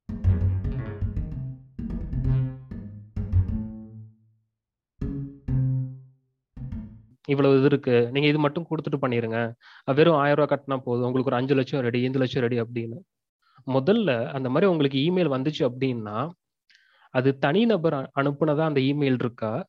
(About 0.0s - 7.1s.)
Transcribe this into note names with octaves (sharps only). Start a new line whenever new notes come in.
G#2
F#2
E2
F#2
C#3
C3
A2
G#2
G#2
D#3
C3
D#3
E3
D#3
C3
C3
G#2
G#2
F#2
A2
C#3
C3
C3
A2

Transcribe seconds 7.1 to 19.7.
இவ்வளவு இது இருக்கு. நீங்க இது மட்டும் கொடுத்துட்டு பண்ணிருங்க. வெறும் ஆயிரம் ரூபாய் கட்டினா போதும். உங்களுக்கு ஒரு அஞ்சு லட்சம் ரெடி ஐந்து லட்சம் ரெடி அப்படின்னு. முதல்ல அந்த மாதிரி உங்களுக்கு இமெயில் வந்துச்சு அப்படின்னா அது தனிநபர் அனுப்புனதா அந்த இமெயில் இருக்கா?